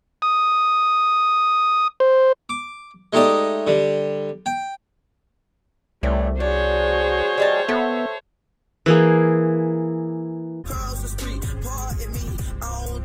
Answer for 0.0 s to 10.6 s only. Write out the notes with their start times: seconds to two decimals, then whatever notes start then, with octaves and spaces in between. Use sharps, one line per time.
0.22 D#6
2.00 C5
2.49 D6
3.13 G#3 A3 D#4 G4 D5 D#5
3.67 D3 G3
4.46 G5
6.03 C2 A2 E3 G3 A3 D4
6.40 D4 F#4 G#4 C5 C#5
7.38 G3 D#4 A5
7.69 B3 A4 E5
8.86 E3 A#3 G#4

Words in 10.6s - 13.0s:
across the street. Pardon me, I don't